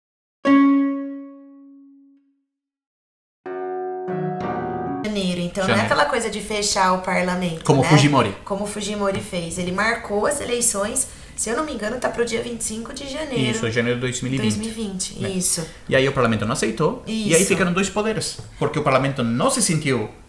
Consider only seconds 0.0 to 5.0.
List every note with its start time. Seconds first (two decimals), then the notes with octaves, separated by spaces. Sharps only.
0.45 C#4 C#5
3.46 F#2 F#4
4.08 G#2 D#3 F#3 E5
4.40 E1 A#2 F#3 G3 D#4 G4
4.87 C#3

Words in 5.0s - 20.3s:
janeiro, então não é Janeiro. aquela coisa de fechar o parlamento. Como né? Fujimori. Como Fujimori fez. Ele marcou as eleições, se eu não me engano, tá pro dia 25 de janeiro. Isso, janeiro de 2020. 2020, Né? isso. E aí o parlamento não aceitou. E aí Isso. ficaram dois poderes. Porque o parlamento não se sentiu